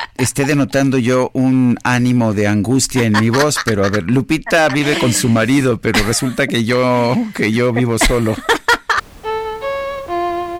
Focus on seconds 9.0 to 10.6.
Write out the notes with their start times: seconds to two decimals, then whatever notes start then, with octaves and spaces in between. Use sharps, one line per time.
9.24 A4
9.62 C#5
10.09 F4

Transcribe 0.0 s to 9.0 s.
esté denotando yo un ánimo de angustia en mi voz, pero a ver, Lupita vive con su marido, pero resulta que yo que yo vivo solo.